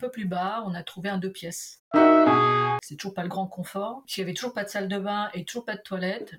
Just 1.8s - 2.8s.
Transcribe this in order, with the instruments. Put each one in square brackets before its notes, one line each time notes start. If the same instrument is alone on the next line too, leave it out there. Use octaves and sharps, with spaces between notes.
[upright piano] D#3 D#4 F#4 [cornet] E5
[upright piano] B2 [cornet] G#4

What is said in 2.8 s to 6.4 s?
C'est toujours pas le grand confort. Il y avait toujours pas de salle de bain et toujours pas de toilette.